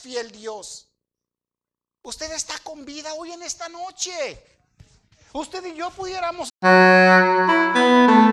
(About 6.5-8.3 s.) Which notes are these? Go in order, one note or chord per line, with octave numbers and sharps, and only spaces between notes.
F#3
E4
B3
A3